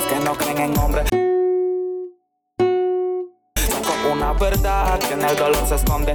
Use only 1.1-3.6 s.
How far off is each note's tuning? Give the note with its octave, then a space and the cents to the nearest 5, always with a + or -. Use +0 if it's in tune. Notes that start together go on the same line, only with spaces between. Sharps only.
F#4 -20
F#4 -20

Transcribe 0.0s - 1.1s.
que no creen en hombres.